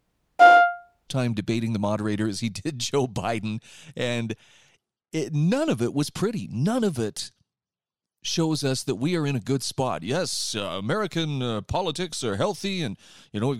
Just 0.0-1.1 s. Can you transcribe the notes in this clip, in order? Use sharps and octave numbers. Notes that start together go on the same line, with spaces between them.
F5